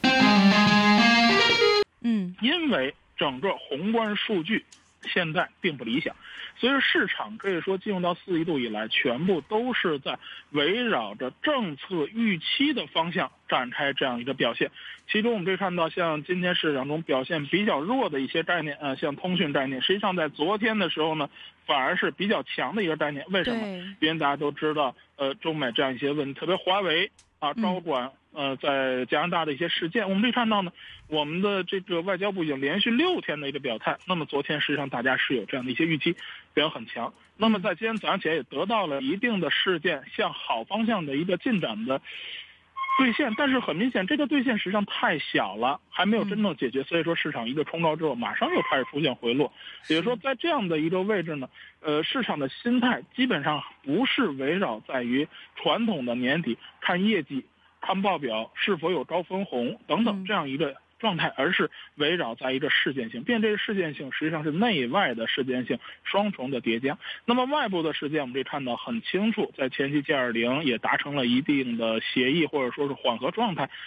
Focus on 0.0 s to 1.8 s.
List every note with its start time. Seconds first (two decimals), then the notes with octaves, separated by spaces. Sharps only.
0.04 C4
0.20 G#3
0.36 G3
0.51 G#3
0.67 G#3
0.98 A#3
1.29 G4
1.39 A#4
1.50 A#4
1.61 G#4